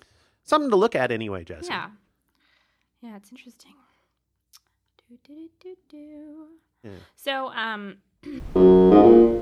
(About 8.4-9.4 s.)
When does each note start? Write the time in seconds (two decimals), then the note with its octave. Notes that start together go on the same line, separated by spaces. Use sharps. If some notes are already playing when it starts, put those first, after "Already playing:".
8.55 F#2
8.91 G#2
9.03 A#2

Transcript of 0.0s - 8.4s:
something to look at anyway, Jesse. Yeah. Yeah, it's interesting. Do, do, do, do, do. So, um,